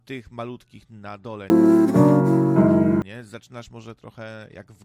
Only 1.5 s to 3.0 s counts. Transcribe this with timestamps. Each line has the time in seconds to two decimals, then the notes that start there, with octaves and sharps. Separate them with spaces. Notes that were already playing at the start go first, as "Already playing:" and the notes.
Already playing: A2 F#3 A3 C4 E4 F4
1.87 C#4
1.93 C#3 F#3 A#3 D4
2.24 E4
2.56 F#2 D#3 G#3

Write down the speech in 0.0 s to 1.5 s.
tych malutkich na dole,